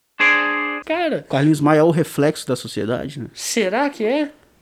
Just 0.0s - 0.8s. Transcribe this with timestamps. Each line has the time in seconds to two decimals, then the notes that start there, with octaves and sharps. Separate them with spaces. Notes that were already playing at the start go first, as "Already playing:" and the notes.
0.20 D4 G#4 C5 D5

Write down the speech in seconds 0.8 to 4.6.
cara? Carlinhos Maia é o reflexo da sociedade, né? Será que é?